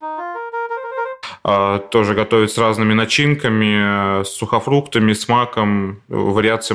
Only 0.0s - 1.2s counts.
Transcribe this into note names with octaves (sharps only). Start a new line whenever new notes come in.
D#4
F4
A#4
A#4
A#4
C5
A#4
C5
A#4
C5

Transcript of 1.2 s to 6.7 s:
а, тоже готовят с разными начинками, с сухофруктами, с маком, вариаций